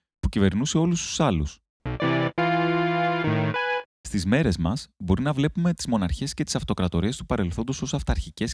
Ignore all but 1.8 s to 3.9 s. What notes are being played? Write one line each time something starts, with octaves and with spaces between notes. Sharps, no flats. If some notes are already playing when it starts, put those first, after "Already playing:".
B1
C3 E3 D5
E3 F4 F5
A2 D#3
B4 G#5